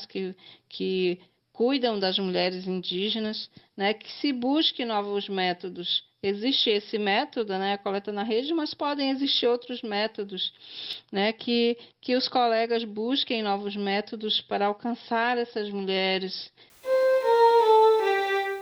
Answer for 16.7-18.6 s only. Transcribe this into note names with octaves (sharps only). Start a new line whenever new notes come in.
C5
A#4
A4
G4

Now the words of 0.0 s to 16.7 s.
que, que cuidam das mulheres indígenas, né, que se busque novos métodos. Existe esse método, né, a coleta na rede, mas podem existir outros métodos, né, que, que os colegas busquem novos métodos para alcançar essas mulheres,